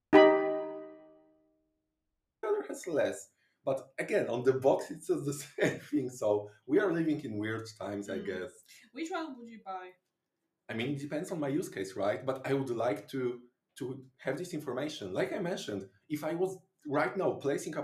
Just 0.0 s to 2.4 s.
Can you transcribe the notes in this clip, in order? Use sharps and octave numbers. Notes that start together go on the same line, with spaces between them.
D#4 G4 B5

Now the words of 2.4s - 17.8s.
other has less. But again, on the box it's just the same thing. So we are living in weird times, I Mm. guess. Which one would you buy? I mean, it depends on my use case, right? But I would like to to have this information. Like I mentioned, if I was right now placing a